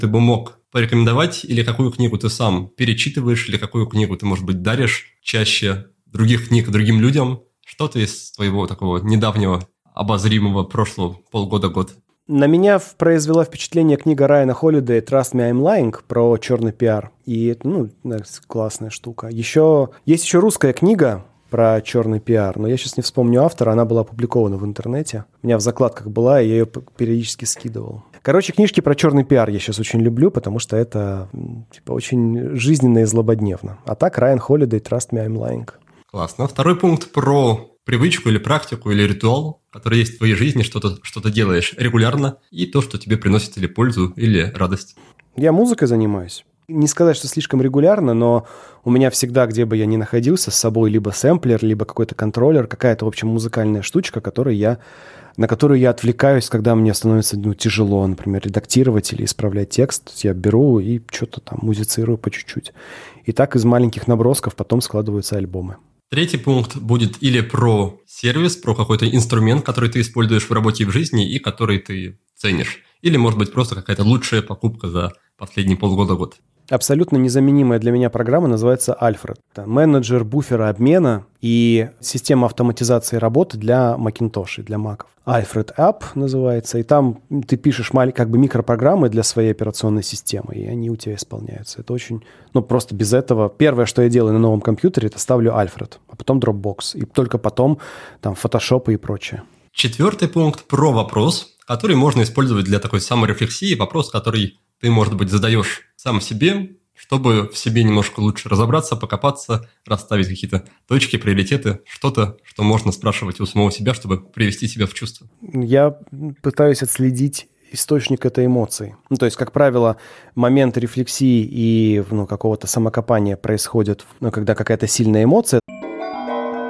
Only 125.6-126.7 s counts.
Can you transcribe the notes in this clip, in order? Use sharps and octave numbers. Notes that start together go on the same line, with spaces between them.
G3 D7
D4 E4 A4 D#5
E5 F#5 C#6 F#6
B3 B5
A#4 D5 D#5 F5 B5 C6
B3 A#4 F5 B5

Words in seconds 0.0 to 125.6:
ты бы мог порекомендовать, или какую книгу ты сам перечитываешь, или какую книгу ты, может быть, даришь чаще других книг другим людям, что-то из твоего такого недавнего обозримого прошлого полгода-год? На меня произвела впечатление книга Райана Холлидея «Trust me, I'm lying» про черный пиар. И ну, классная штука. Еще есть еще русская книга про черный пиар, но я сейчас не вспомню автора, она была опубликована в интернете. У меня в закладках была, и я ее периодически скидывал. Короче, книжки про черный пиар я сейчас очень люблю, потому что это типа очень жизненно и злободневно. А так Райан Холлидей «Trust me, I'm lying». Классно. Второй пункт про привычку или практику или ритуал, который есть в твоей жизни, что-то что делаешь регулярно, и то, что тебе приносит или пользу, или радость. Я музыкой занимаюсь. Не сказать, что слишком регулярно, но у меня всегда, где бы я ни находился, с собой либо сэмплер, либо какой-то контроллер, какая-то, в общем, музыкальная штучка, которой я, на которую я отвлекаюсь, когда мне становится ну, тяжело, например, редактировать или исправлять текст. Я беру и что-то там музицирую по чуть-чуть. И так из маленьких набросков потом складываются альбомы. Третий пункт будет или про сервис, про какой-то инструмент, который ты используешь в работе и в жизни и который ты ценишь. Или, может быть, просто какая-то лучшая покупка за последние полгода-год абсолютно незаменимая для меня программа называется Альфред. Это менеджер буфера обмена и система автоматизации работы для Macintosh, для Mac. Alfred App называется, и там ты пишешь как бы микропрограммы для своей операционной системы, и они у тебя исполняются. Это очень, ну просто без этого. Первое, что я делаю на новом компьютере, это ставлю Alfred, а потом Dropbox, и только потом там Photoshop и прочее. Четвертый пункт про вопрос, который можно использовать для такой саморефлексии, вопрос, который ты, может быть, задаешь сам себе чтобы в себе немножко лучше разобраться, покопаться, расставить какие-то точки, приоритеты, что-то, что можно спрашивать у самого себя, чтобы привести себя в чувство? Я пытаюсь отследить источник этой эмоции. Ну, то есть, как правило, момент рефлексии и ну, какого-то самокопания происходит, ну, когда какая-то сильная эмоция